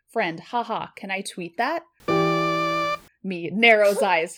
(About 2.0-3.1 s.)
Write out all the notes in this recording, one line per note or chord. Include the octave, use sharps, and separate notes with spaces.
E3 G4 D5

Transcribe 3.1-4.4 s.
Me, narrows eyes.